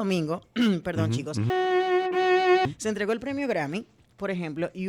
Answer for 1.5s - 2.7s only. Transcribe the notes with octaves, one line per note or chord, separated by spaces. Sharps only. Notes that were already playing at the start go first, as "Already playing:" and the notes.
Already playing: F#4
F#4